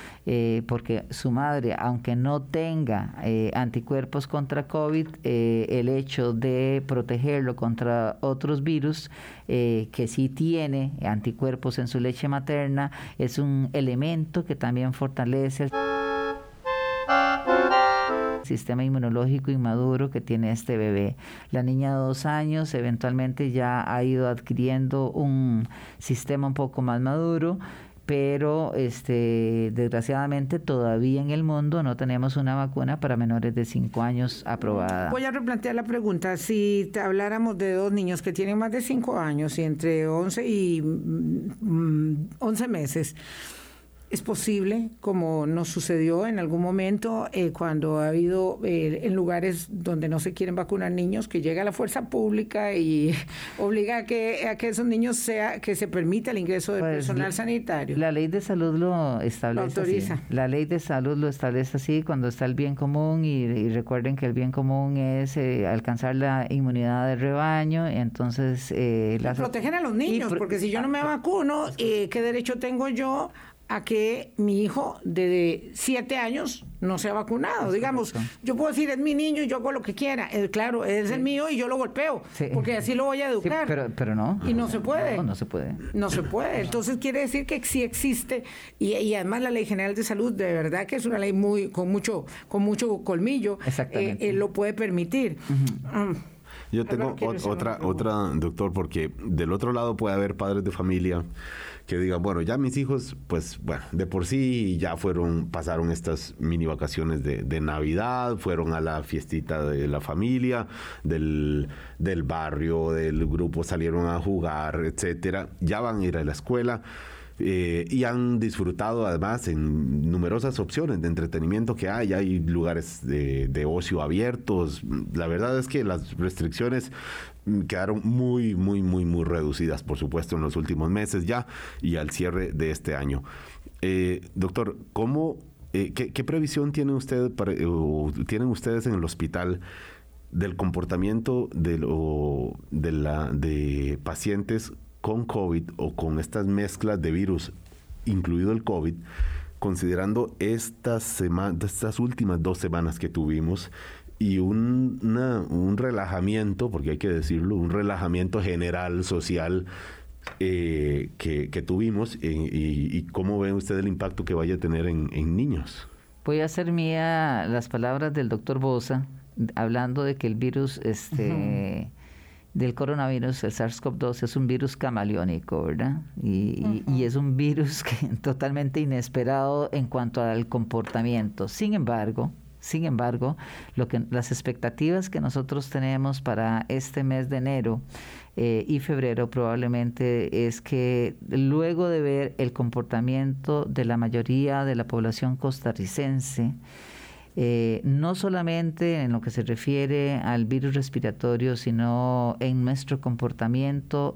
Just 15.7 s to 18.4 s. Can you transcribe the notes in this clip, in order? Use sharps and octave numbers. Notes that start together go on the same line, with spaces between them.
C#4 A4 G#5
C5 A5
C#4 D5 F5 G5 E6 F#6
C4 C#4 F4 F#4 C5 A5
G4 C5 D5 G5 A#5 F6
C4 E4 A4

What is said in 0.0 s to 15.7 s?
eh, porque su madre, aunque no tenga eh, anticuerpos contra COVID, eh, el hecho de protegerlo contra otros virus que sí tiene anticuerpos en su leche materna es un elemento que también fortalece el